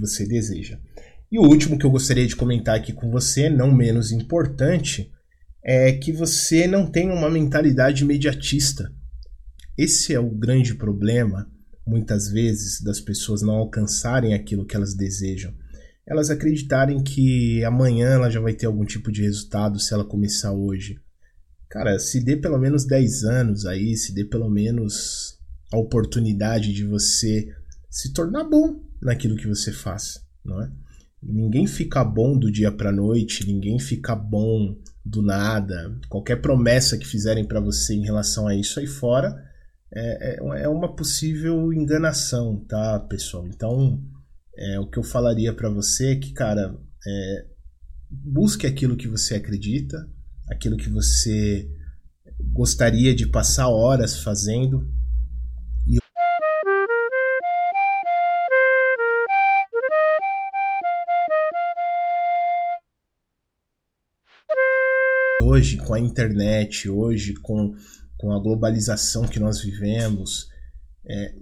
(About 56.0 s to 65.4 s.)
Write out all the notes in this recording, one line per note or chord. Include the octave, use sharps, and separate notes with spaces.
F5
D#5
G4
A#4
C5
F5
G5
F5
C5
A#4
G5
A#4
C5
D#5
G5
G5
F5
F5
D#5
F5
F5
D#5
C5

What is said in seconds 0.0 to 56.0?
você deseja. E o último que eu gostaria de comentar aqui com você, não menos importante, é que você não tem uma mentalidade imediatista. Esse é o grande problema, muitas vezes, das pessoas não alcançarem aquilo que elas desejam. Elas acreditarem que amanhã ela já vai ter algum tipo de resultado se ela começar hoje. Cara, se dê pelo menos 10 anos aí, se dê pelo menos a oportunidade de você se tornar bom naquilo que você faz, não é? Ninguém fica bom do dia para noite, ninguém fica bom do nada. Qualquer promessa que fizerem para você em relação a isso aí fora é, é, é uma possível enganação, tá, pessoal? Então, é, o que eu falaria para você é que, cara, é, busque aquilo que você acredita, aquilo que você gostaria de passar horas fazendo. E